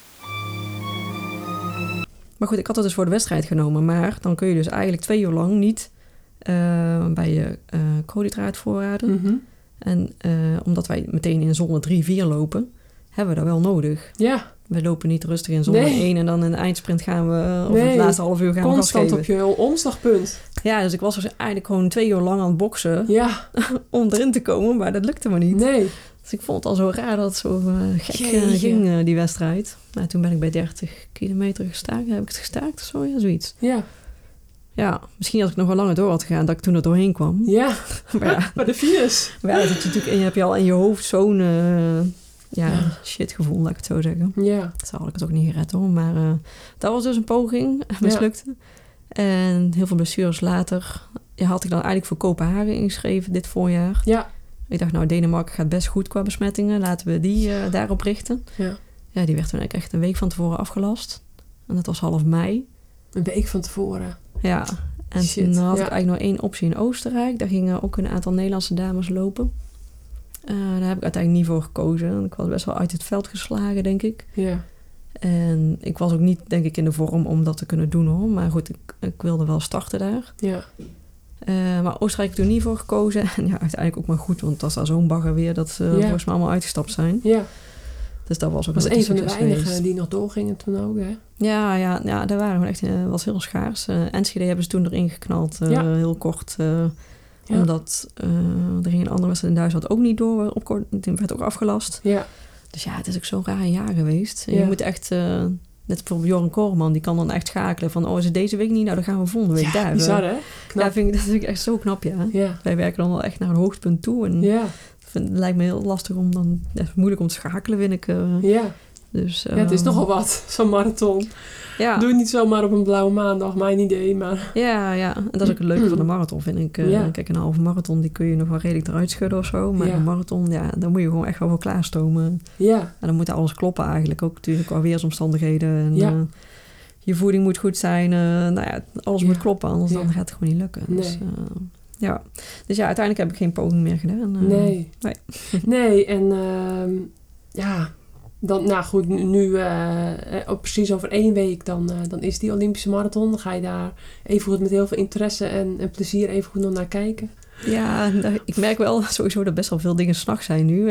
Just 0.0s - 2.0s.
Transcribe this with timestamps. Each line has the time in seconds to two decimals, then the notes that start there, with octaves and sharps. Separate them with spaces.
0.22 G#2 F3 D6
0.83 C#6
1.13 D6
1.43 D#6
1.73 E6